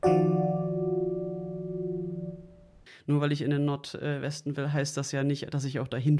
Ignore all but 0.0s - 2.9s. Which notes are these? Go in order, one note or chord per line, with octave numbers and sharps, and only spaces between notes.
D#3 F3 F4 F#4 D5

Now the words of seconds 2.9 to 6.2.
Nur weil ich in den Nordwesten will, heißt das ja nicht, dass ich auch dahin